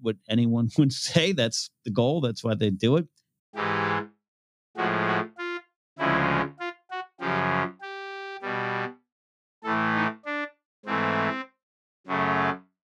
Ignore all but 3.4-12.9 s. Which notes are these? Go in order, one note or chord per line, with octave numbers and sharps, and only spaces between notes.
G#2 E3 G#3 G4
A2 F3 G#3 F#4
F#4
F4
D2 C#3 F3 G#3 E4
F4
F#4
F#2 C#3 F3 G4
G4
B2 G3
A2 E3 A3 A4
D#4
D4
G#2 E3 A3 C4
F#2 C#3 F#3 A3